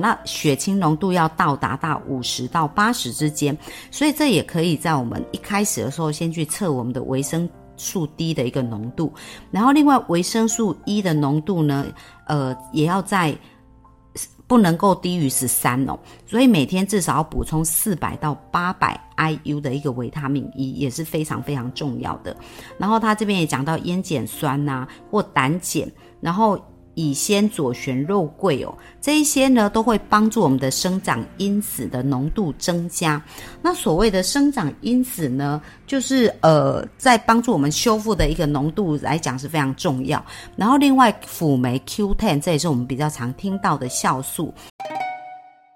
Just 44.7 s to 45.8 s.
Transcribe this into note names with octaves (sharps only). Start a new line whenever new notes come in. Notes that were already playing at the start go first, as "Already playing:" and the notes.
G5
D#5
D#4
G5
F#5